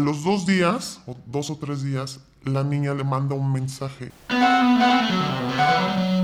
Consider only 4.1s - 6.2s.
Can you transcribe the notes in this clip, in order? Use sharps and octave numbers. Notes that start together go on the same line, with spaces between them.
B3
C4 F#5
B3
A3
B3 F#5
C4
A3
F#3
D3
C3
B2
C3
D3 F#5
E3
F#3
G3
F#3